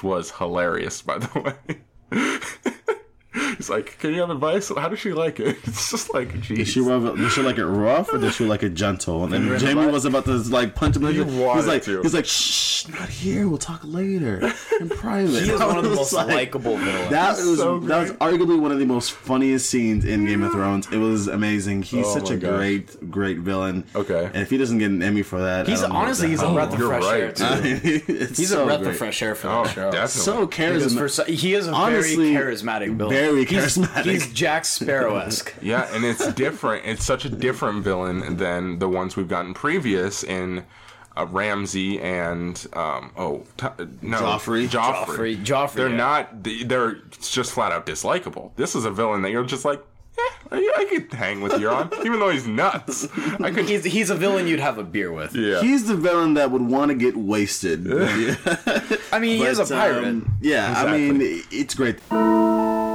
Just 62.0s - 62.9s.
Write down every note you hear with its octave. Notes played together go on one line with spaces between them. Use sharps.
A3 E4 A4 A#5
A5